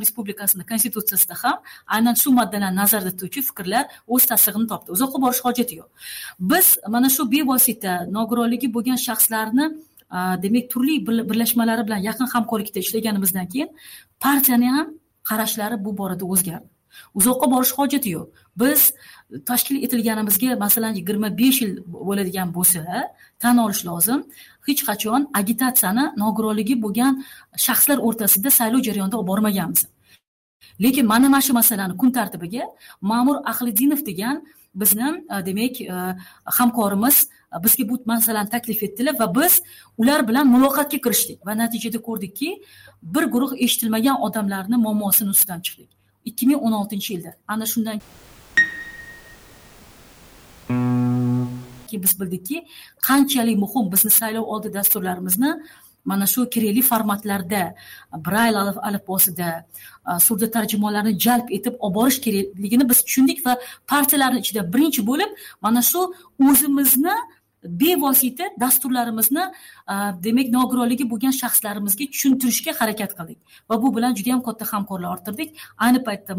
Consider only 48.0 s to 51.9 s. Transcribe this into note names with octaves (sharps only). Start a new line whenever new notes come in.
A#6
B2